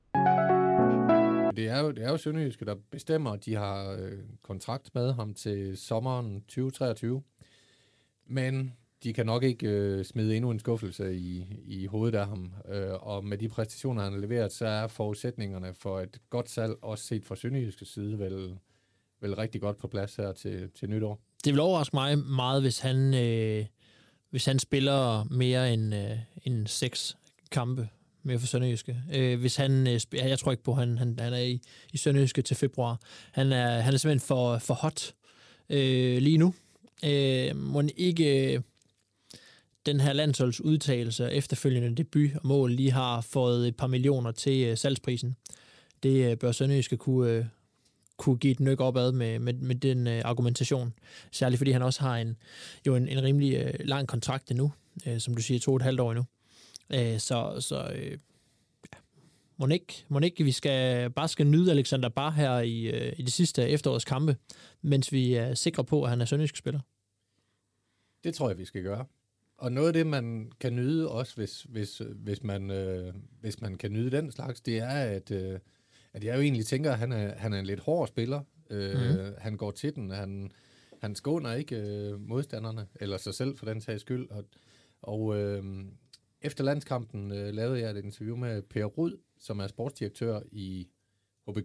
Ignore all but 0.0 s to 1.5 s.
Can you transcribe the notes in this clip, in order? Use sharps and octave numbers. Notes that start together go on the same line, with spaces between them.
C#3 F#3 C#4 G#5
F#5
E5
F#4 F#5
B2 A3 C#4
E4 E5